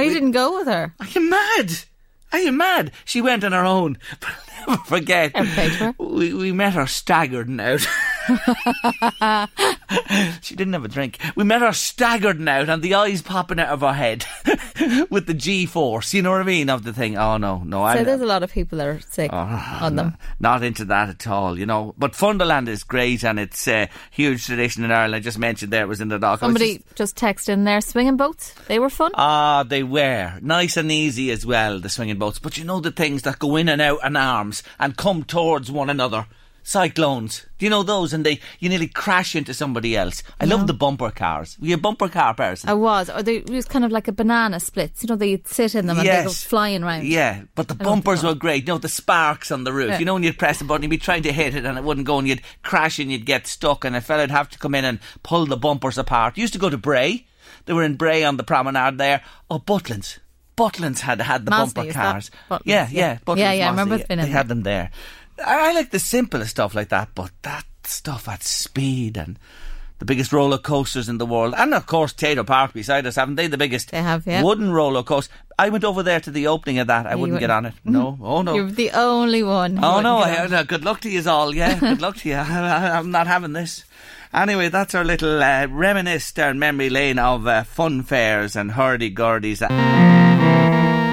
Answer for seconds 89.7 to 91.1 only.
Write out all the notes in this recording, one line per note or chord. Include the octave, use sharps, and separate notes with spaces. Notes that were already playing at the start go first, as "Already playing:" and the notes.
Already playing: C3
A#3
F3
C3
E3 A#3
A#3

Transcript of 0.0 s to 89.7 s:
Oh, you we- didn't go with her. Are you mad? Are you mad? She went on her own. Never forget. Never paid for her. We, we met her staggered out. she didn't have a drink. We met her staggered out and the eyes popping out of her head with the G force. You know what I mean? Of the thing. Oh, no, no. So I, there's a lot of people that are sick on them. not into that at all, you know. But Funderland is great and it's a huge tradition in Ireland. I just mentioned there it was in the dock. Somebody just- just texted in there swinging boats. They were fun. Ah, they were. Nice and easy as well, the swinging boats. But you know the things that go in and out in arms and come towards one another? Cyclones. Do you know those? And they, you nearly crash into somebody else. I love the bumper cars. Were you a bumper car person? I was. Or they it was kind of like a banana splits. You know, they'd sit in them and they go flying round. Yeah, but the I bumpers were great. You know, the sparks on the roof. Yeah. You know, when you'd press the button, you'd be trying to hit it and it wouldn't go and you'd crash and you'd get stuck and a fella'd have to come in and pull the bumpers apart. Used to go to Bray. They were in Bray on the promenade there. Oh, Butlins. Butlins had had the bumper cars. Butlins? Yeah, Yeah. yeah. Butlins, Yeah, yeah, I remember in They had them there. I, I like the simplest stuff like that, but that stuff at speed and the biggest roller coasters in the world. And of course, Tayto Park beside us, haven't they? The biggest They have, yeah. wooden roller coaster. I went over there to the opening of that. I you wouldn't get on it. No. Oh, no. You're the only one. Oh wouldn't no, I, no, good luck to you all. Yeah, good luck to you. I, am not having this. Anyway, that's our little uh, reminisce down memory lane of uh, fun fairs and hurdy-gurdies